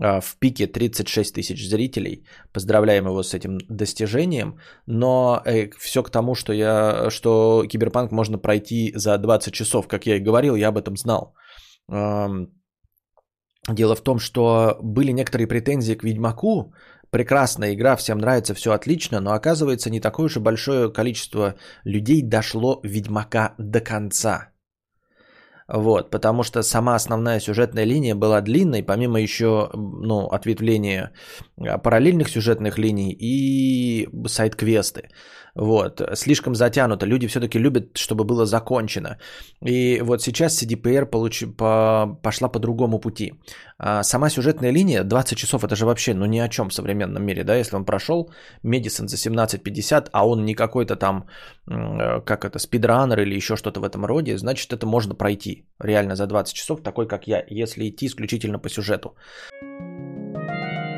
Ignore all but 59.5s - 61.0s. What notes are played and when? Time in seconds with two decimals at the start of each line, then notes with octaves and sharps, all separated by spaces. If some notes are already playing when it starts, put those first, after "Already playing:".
Already playing: C#5
59.62 C#4
59.80 F3
59.98 C#3
60.16 G#3
60.35 D#3 D#5
60.48 F5
60.53 F#3
60.62 F#5
60.71 D#3 F5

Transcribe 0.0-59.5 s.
А, в пике 36 тысяч зрителей. Поздравляем его с этим достижением. Но э, все к тому, что, я, что Киберпанк можно пройти за 20 часов. Как я и говорил, я об этом знал. Дело в том, что были некоторые претензии к Ведьмаку. Прекрасная игра, всем нравится, все отлично, но оказывается не такое уж и большое количество людей дошло Ведьмака до конца. Вот, потому что сама основная сюжетная линия была длинной, помимо еще ну, ответвления а, параллельных сюжетных линий и сайт-квесты. Вот, слишком затянуто. Люди все-таки любят, чтобы было закончено. И вот сейчас CDPR получ... по... пошла по другому пути. А сама сюжетная линия 20 часов это же вообще ну ни о чем в современном мире, да, если он прошел Медисон за 17.50, а он не какой-то там, э, как это, спидранер или еще что-то в этом роде, значит это можно пройти реально за 20 часов, такой как я, если идти исключительно по сюжету.